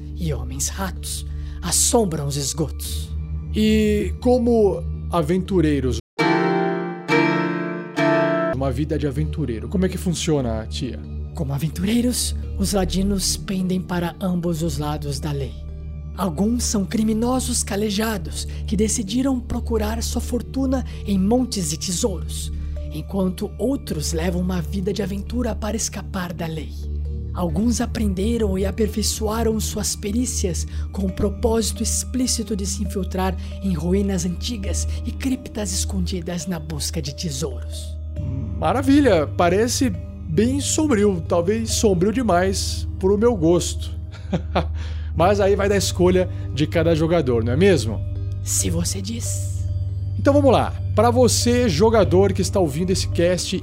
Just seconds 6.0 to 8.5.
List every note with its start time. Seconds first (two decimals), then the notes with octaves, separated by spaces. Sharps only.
6.19 D3 F3 A3 E4 G4 A#4
7.08 D3 F3 A3 E4 A#4
7.97 D3 F3 A3 E4 A#4 E5